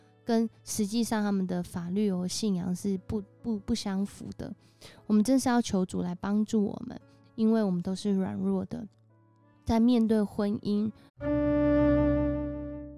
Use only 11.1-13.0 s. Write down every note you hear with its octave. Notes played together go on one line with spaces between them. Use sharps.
C2 D4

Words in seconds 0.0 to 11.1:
跟实际上他们的法律和信仰是不不不相符的。我们真是要求主来帮助我们，因为我们都是软弱的，在面对婚姻。